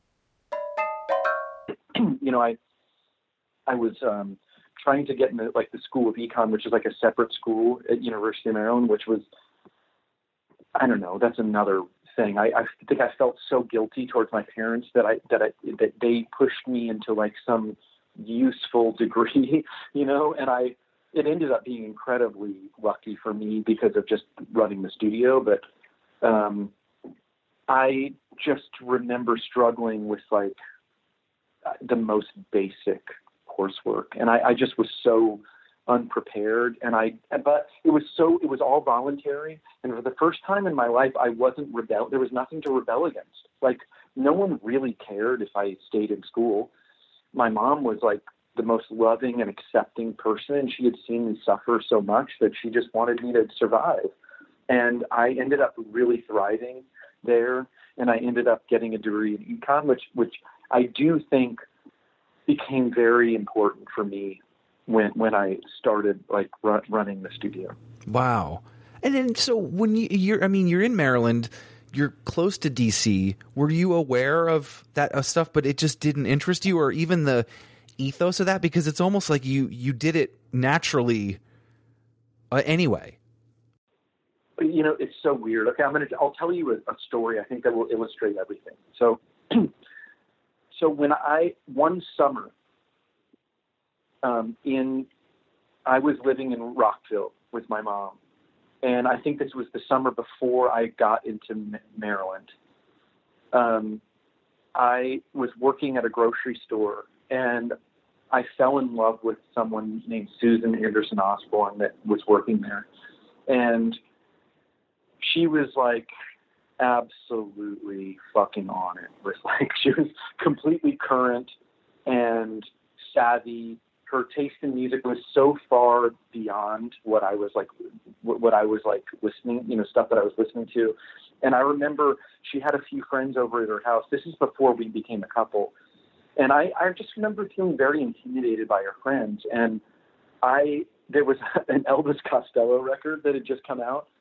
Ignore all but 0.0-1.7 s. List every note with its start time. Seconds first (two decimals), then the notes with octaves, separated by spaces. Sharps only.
0.52 D5 D#5 B5
0.77 D#5 A5 D#6 C7 E7
1.09 C#5 D#5 E5 F#5 B5 C6
1.24 D#5 C#6 E6 F6 G6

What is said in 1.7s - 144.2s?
you know, I I was um trying to get into like the school of econ, which is like a separate school at University of Maryland, which was I don't know, that's another thing. I, I think I felt so guilty towards my parents that I that I that they pushed me into like some useful degree, you know, and I it ended up being incredibly lucky for me because of just running the studio, but um I just remember struggling with like uh, the most basic coursework and I, I just was so unprepared and I but it was so it was all voluntary and for the first time in my life I wasn't rebel there was nothing to rebel against. Like no one really cared if I stayed in school. My mom was like the most loving and accepting person and she had seen me suffer so much that she just wanted me to survive and I ended up really thriving there and I ended up getting a degree in econ which which I do think became very important for me when when I started like run, running the studio. Wow. And then so when you, you're I mean you're in Maryland, you're close to DC. Were you aware of that uh, stuff but it just didn't interest you or even the ethos of that because it's almost like you you did it naturally uh, anyway. You know, it's so weird. Okay, I'm gonna. I'll tell you a, a story. I think that will illustrate everything. So, so when I one summer um, in I was living in Rockville with my mom, and I think this was the summer before I got into Maryland. Um, I was working at a grocery store, and I fell in love with someone named Susan Anderson Osborne that was working there, and she was like absolutely fucking on it with like she was completely current and savvy her taste in music was so far beyond what I was like, what I was like listening, you know, stuff that I was listening to. And I remember she had a few friends over at her house. This is before we became a couple. And I, I just remember feeling very intimidated by her friends. And I, there was an Elvis Costello record that had just come out.